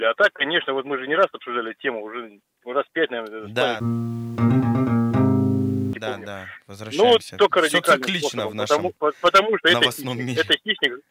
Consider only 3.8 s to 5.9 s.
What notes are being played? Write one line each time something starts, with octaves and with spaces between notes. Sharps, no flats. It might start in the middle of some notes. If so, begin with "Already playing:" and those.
Already playing: A#2
A#2
C3
A#2
C3
A#2
G#2 C3